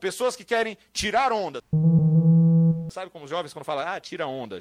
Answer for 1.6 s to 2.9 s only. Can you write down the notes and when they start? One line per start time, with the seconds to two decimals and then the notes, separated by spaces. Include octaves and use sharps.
1.73 D#3
1.84 E3
1.99 D#3
2.15 E3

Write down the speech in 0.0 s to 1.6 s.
Pessoas que querem tirar onda.